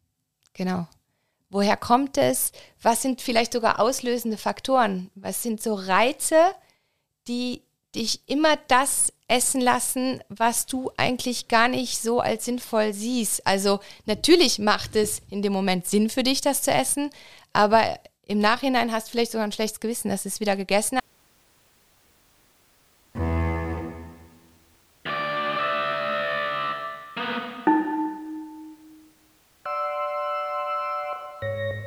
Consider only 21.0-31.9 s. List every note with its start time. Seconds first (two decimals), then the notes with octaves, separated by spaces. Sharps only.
23.17 E2
25.06 D2 D5
25.56 D5 E5
27.17 A#3 B3
27.67 D#4
29.66 D5 F#5 C6 E6
31.42 G#2 C#5 A#6